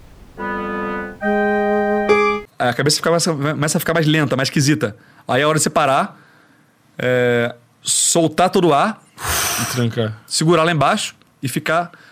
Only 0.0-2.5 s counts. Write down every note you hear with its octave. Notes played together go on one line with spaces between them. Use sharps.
F2 G3 B3
G#3 D#5 G5
G#4 D6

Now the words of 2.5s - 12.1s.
A cabeça fica- começa, começa a ficar mais lenta, mais esquisita. Aí é a hora de você parar, é, soltar todo o ar, E trancar. segurar lá embaixo e ficar